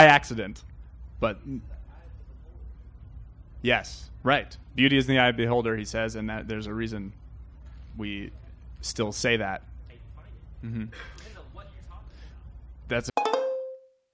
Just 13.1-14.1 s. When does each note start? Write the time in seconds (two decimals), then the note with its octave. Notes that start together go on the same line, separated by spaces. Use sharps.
13.17 G#5
13.25 A4
13.33 C5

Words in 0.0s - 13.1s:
accident, but yes, right. Beauty is in the eye of the beholder, he says, and that there's a reason we still say that. Mm-hmm that's